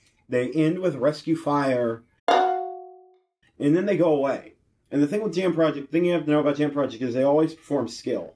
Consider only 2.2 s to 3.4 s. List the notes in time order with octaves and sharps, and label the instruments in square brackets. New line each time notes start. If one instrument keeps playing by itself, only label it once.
[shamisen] F#4 F5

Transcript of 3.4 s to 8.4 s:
and then they go away. And the thing with Jam Project, thing you have to know about Jam Project is they always perform Skill.